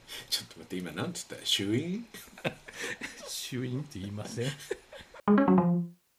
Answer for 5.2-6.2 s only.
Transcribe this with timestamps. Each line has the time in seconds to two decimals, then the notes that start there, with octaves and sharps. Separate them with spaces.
5.28 G#3
5.38 C#4
5.48 F#3
5.58 F3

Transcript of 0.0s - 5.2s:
ちょっと待って今何て言った？衆院主因って言いません？